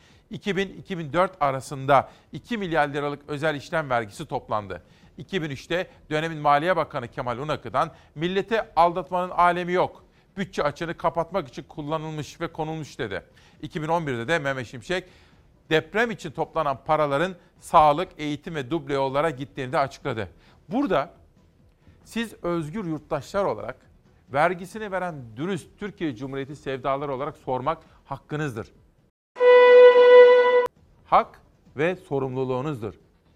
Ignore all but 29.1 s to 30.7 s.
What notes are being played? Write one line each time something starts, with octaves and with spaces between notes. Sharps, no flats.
B4
B4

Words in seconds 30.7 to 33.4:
Hak ve sorumluluğunuzdur.